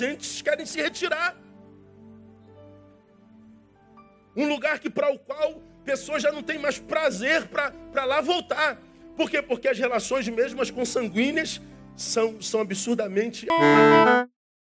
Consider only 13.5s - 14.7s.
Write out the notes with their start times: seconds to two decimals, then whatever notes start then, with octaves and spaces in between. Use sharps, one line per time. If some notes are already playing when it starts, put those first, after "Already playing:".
Already playing: E4
13.58 D3
13.73 A3
13.88 E4
14.04 B3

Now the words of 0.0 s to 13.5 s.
entes querem se retirar. Um lugar que para o qual pessoas já não têm mais prazer para lá voltar. Por quê? Porque as relações mesmo as consanguíneas são, são absurdamente